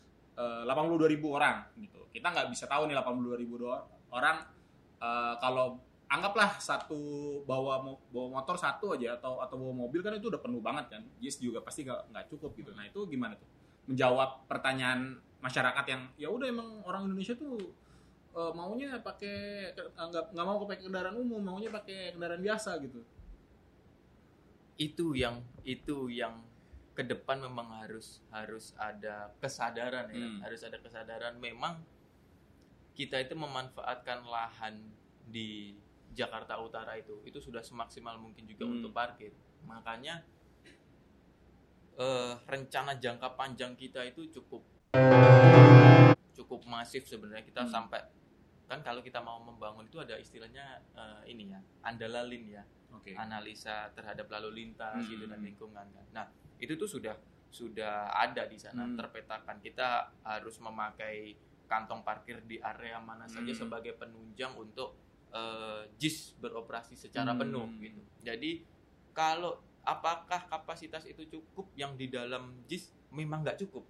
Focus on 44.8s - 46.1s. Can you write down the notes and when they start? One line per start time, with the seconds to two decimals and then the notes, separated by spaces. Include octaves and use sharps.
44.94 C3
45.11 B2
45.23 C3
45.44 E3
45.53 B2 D3
45.83 E3
45.95 D3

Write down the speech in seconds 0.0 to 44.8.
eh, 82 ribu orang gitu. Kita nggak bisa tahu nih 82 ribu do- orang eh, kalau anggaplah satu bawa bawa motor satu aja atau atau bawa mobil kan itu udah penuh banget kan. JIS juga pasti nggak cukup gitu. Nah itu gimana tuh? Menjawab pertanyaan masyarakat yang ya udah emang orang Indonesia tuh eh, maunya pakai ke- nggak nggak mau pakai kendaraan umum maunya pakai kendaraan biasa gitu. Itu yang itu yang ke depan memang harus harus ada kesadaran ya. Hmm. harus ada kesadaran. Memang kita itu memanfaatkan lahan di Jakarta Utara itu itu sudah semaksimal mungkin juga Hmm. untuk parkir makanya eh, rencana jangka panjang kita itu cukup